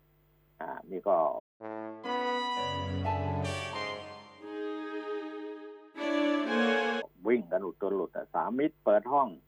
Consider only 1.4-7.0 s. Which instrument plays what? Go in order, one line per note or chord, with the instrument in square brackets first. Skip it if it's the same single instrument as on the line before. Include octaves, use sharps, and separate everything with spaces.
[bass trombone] A2
[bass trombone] B3 [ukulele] C#4 [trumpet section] B5
[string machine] F#2 C#3 [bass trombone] B3 [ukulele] C#5 D5
[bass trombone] D3 [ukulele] E5 G#5 A5
[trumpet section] G4 C#5 D5
[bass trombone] G#2 [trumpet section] D#5 C6 [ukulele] A#5
[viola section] D#4 G#4
D4 E4 C#5 D5
A#3 A4 C5 C#5 F#5 G#5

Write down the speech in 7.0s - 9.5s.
วิ่งกันหลุดตัวหลุดสามมิตรเปิดห้อง